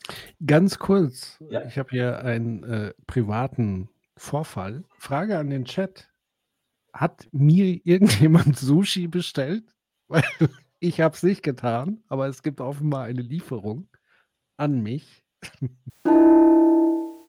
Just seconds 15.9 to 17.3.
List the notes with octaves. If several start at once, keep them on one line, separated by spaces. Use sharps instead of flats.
D4 E4 F4 A#4 D#5 A5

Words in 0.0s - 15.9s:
Ganz kurz, ja. ich habe hier einen äh, privaten Vorfall. Frage an den Chat. Hat mir irgendjemand Sushi bestellt? Weil ich habe es nicht getan, aber es gibt offenbar eine Lieferung an mich.